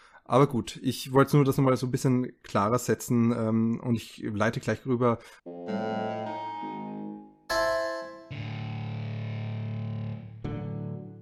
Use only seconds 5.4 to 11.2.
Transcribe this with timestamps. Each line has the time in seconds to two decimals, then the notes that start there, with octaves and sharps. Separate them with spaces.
5.46 F2
5.68 A2 G3
5.92 D#5
6.26 D#4 G#5
6.62 G#1
7.50 E4 C5 E5 G#5 A5
8.31 A2 D3
10.44 A2 D3 E3 F#3